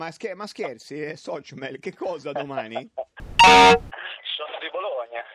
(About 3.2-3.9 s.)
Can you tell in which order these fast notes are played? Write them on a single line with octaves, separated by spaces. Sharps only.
A#5 F#5 A#4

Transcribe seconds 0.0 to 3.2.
ma, scher- ma scherzi, eh, Sociumel, che cosa domani?